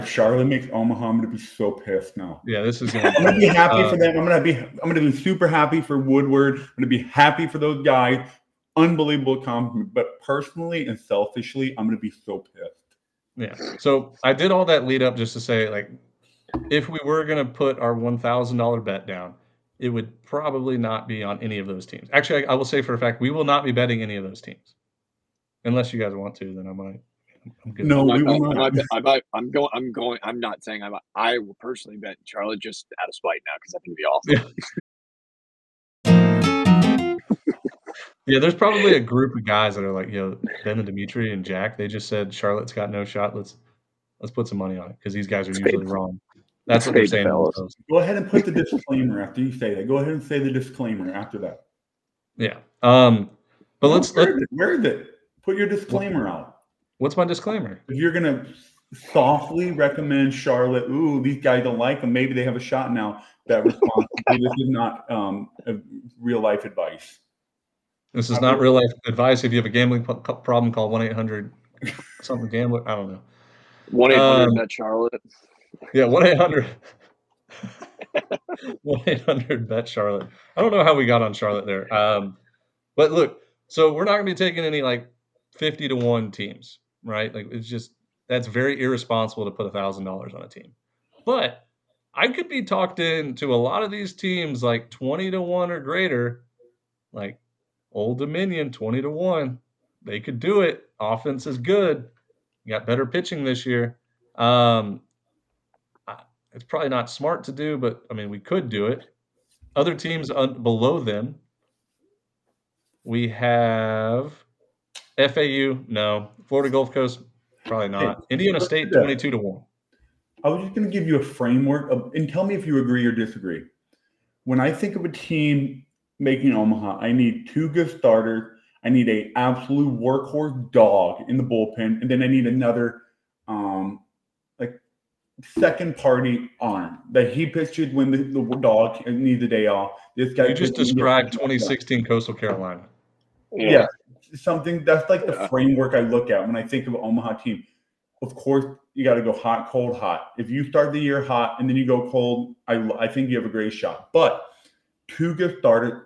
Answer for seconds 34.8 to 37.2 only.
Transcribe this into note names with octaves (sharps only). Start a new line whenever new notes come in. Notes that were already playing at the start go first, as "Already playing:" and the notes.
A2 F3 A#3 D#4 E4 C5
C#4 A4 G#5
F3 F#3 D#4
G#3 A3 B3 C4 G4
F4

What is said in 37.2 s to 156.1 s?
Yeah. yeah, there's probably a group of guys that are like, yo, Ben and Dimitri and Jack. They just said Charlotte's got no shot. Let's Let's put some money on it because these guys are usually wrong. That's what they're saying. Go ahead and put the disclaimer after you say that. Go ahead and say the disclaimer after that. Yeah. Um, but let's where, let, where is it? Put your disclaimer out. What's my disclaimer? If you're gonna softly recommend Charlotte, ooh, these guys don't like them. Maybe they have a shot now. That response. this is not um, real life advice. This is not real life advice. If you have a gambling problem, call one eight hundred something gambler. I don't know. One eight hundred bet Charlotte. Yeah, one eight hundred. One eight hundred bet Charlotte. I don't know how we got on Charlotte there. Um, but look, so we're not going to be taking any like fifty to one teams, right? Like it's just that's very irresponsible to put a thousand dollars on a team. But I could be talked into a lot of these teams like twenty to one or greater, like Old Dominion twenty to one. They could do it. Offense is good got better pitching this year. Um, it's probably not smart to do, but I mean, we could do it. Other teams below them, we have FAU, no. Florida Gulf Coast, probably not. Hey, Indiana State, 22 to 1. I was just going to give you a framework of, and tell me if you agree or disagree. When I think of a team making Omaha, I need two good starters I need a absolute workhorse dog in the bullpen, and then I need another um, like second party arm that he pitches when the, the dog needs a day off. This guy you just described 2016 Coastal Carolina. Yeah. yeah. Something that's like the framework I look at when I think of Omaha team. Of course, you got to go hot, cold, hot. If you start the year hot and then you go cold, I I think you have a great shot. But two good starters,